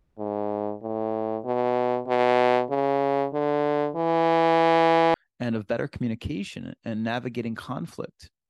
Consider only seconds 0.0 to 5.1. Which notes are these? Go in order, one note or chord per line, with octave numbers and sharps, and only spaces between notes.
G#2
A2
B2
B2
C#3
D3
E3